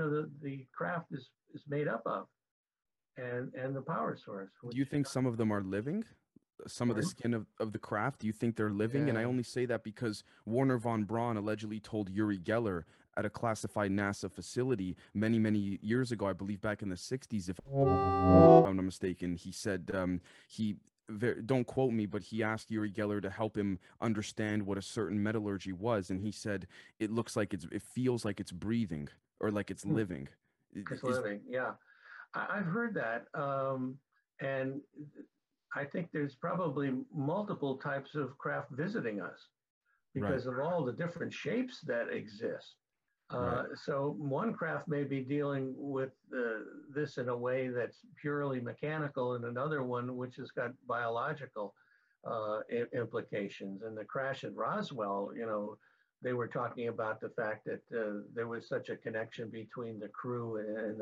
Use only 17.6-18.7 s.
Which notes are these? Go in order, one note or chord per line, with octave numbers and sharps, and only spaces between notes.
C#3
F#2 G4
F#2
F#2
E3
F#4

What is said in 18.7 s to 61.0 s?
I'm not mistaken, he said um, he, ver- don't quote me, but he asked Uri Geller to help him understand what a certain metallurgy was. And he said, it looks like it's, it feels like it's breathing or like it's Hmm. living. It's living, yeah. I, I've heard that. Um, and I think there's probably multiple types of craft visiting us because of all the different shapes that exist. Uh, So one craft may be dealing with uh, this in a way that's purely mechanical, and another one which has got biological uh, implications. And the crash at Roswell, you know, they were talking about the fact that uh, there was such a connection between the crew and,